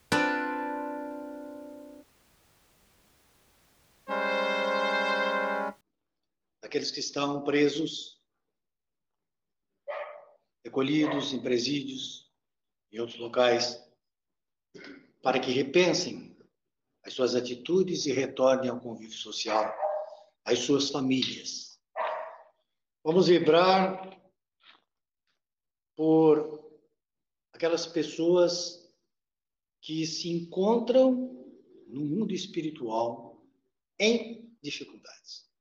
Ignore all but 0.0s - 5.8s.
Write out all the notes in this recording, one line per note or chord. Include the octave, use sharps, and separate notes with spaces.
C4 D4 F4 B4 C5 D5
G3 G#3 C#4 C5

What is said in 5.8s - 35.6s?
daqueles que estão presos recolhidos em presídios e outros locais, para que repensem as suas atitudes e retornem ao convívio social, às suas famílias. Vamos vibrar por aquelas pessoas que se encontram no mundo espiritual em dificuldades.